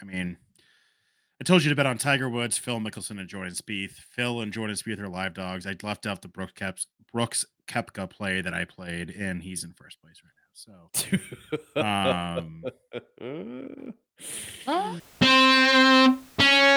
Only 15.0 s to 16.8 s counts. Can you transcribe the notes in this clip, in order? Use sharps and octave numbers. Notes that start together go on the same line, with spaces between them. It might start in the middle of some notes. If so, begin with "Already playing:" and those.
C4
C#4